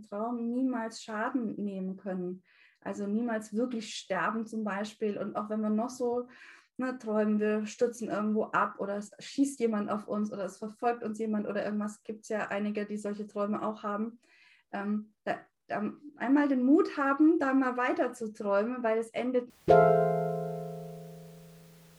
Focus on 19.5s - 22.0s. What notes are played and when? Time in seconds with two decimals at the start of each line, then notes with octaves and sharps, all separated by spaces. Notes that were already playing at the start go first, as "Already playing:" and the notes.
19.68 E3 G#4 A4 C5 E5 F5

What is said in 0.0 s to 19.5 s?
Traum niemals Schaden nehmen können. Also niemals wirklich sterben zum Beispiel. Und auch wenn wir noch so ne, träumen, wir stürzen irgendwo ab oder es schießt jemand auf uns oder es verfolgt uns jemand oder irgendwas, gibt es ja einige, die solche Träume auch haben. Ähm, da, da einmal den Mut haben, da mal weiter zu träumen, weil es endet